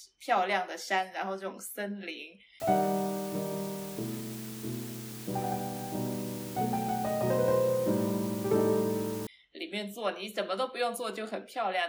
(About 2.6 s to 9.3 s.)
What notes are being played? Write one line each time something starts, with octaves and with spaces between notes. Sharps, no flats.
E5
D#3 G3 D#4 F#5
D#3 G3 D#4
B2 A3 E4
B2 A3 E4
B2 G3 B3 D#4
G5
F#5
G5
B2 G3 B3 D#4
B2 F#3 A3 F#5
G5
F#5
D#5
B2 F#3 A3 D#5
C5
B4
C5
A2 G3 D#4
G4
A2 G3 D#4 A4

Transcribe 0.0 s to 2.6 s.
漂亮的山，然后这种森林